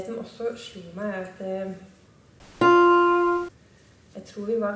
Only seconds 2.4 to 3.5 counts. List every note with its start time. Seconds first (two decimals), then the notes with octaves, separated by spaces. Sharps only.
2.61 F4